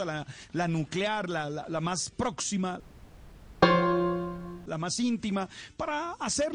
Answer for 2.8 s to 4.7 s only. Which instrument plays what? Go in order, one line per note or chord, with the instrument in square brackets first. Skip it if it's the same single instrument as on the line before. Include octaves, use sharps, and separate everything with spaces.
[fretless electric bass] F3 [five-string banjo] F4 C5 C#5